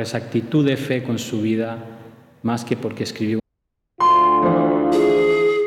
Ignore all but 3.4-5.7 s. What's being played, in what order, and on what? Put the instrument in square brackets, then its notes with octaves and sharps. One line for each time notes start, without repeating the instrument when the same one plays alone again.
[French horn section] D2 F4 [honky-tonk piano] C6
[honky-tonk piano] E3 F3
[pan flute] G#4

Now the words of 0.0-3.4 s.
esa actitud de fe con su vida más que porque escribió